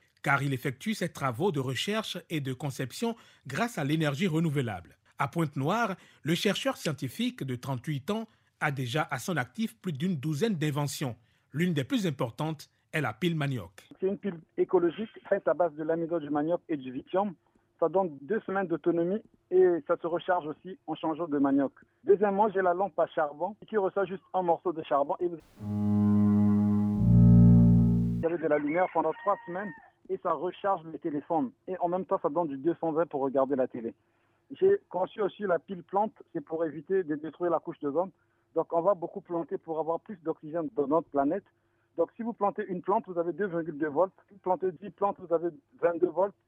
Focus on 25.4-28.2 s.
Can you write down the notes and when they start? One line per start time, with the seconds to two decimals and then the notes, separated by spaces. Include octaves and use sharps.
25.61 G#2
26.96 A#1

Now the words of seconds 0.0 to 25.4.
car il effectue ses travaux de recherche et de conception grâce à l'énergie renouvelable. À Pointe-Noire, le chercheur scientifique de 38 ans a déjà à son actif plus d'une douzaine d'inventions. L'une des plus importantes est la pile manioc. C'est une pile écologique faite à base de l'amidon du manioc et du lithium. Ça donne deux semaines d'autonomie et ça se recharge aussi en changeant de manioc. Deuxièmement, j'ai la lampe à charbon qui reçoit juste un morceau de charbon et vous